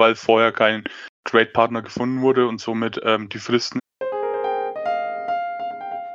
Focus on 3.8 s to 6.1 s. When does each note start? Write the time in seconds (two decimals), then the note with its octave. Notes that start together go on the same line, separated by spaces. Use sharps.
4.01 C5
4.12 G#4
4.23 A#4
4.34 C5
4.44 G5
4.76 D#5
4.86 F5
5.28 F5
5.59 F5
5.71 F5
5.81 G5
5.91 F5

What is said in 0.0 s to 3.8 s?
weil vorher kein Trade-Partner gefunden wurde und somit ähm, die Fristen